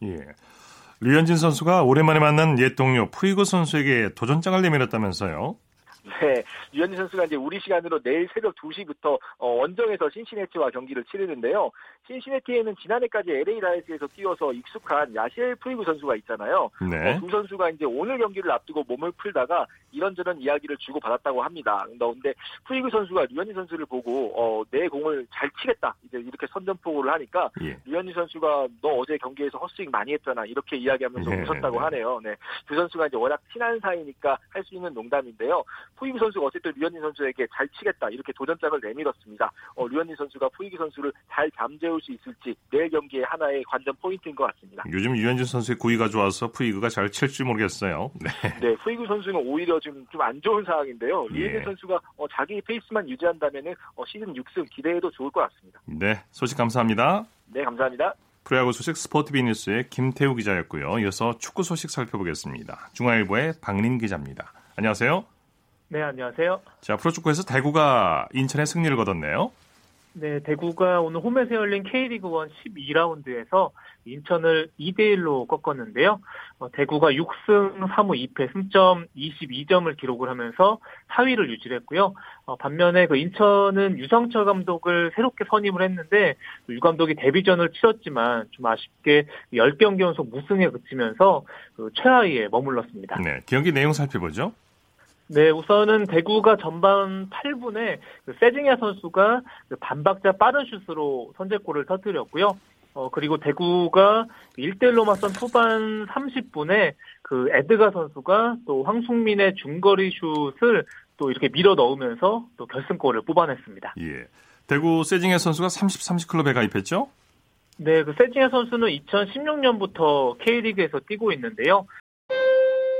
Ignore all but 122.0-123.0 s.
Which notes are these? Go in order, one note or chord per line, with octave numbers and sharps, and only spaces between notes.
C5